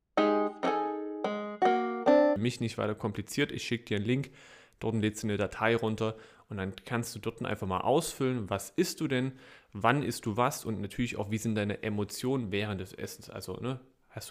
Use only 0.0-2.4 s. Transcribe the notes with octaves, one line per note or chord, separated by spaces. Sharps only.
G#3 D#4 G4 G#4
D#4 E4 G#4 A4 G#5
G#3
A#3 F#4
C4 D4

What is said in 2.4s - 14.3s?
mich nicht weiter kompliziert. Ich schicke dir einen Link, dort lädst du eine Datei runter und dann kannst du dort einfach mal ausfüllen, was isst du denn, wann isst du was und natürlich auch, wie sind deine Emotionen während des Essens. Also, ne, Hast